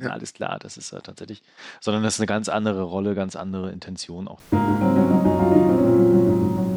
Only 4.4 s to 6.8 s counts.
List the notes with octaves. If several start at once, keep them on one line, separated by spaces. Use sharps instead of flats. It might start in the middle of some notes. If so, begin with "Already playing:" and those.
G#2 A#3
G#2
F#3 C4
F#3 C#4
F#3 D#4
F#2 D#4
F#2 F4
D#3 D#4
A#2 C4
C#4
A#2 C4
F#3
F#3
G#2
G#2
F#3